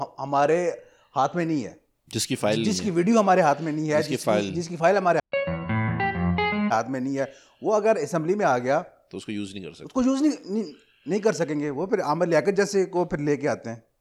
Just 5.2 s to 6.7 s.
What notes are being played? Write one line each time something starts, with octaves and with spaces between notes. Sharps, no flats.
C#5
E2
A2
E2
G4
F2
G#4
G#3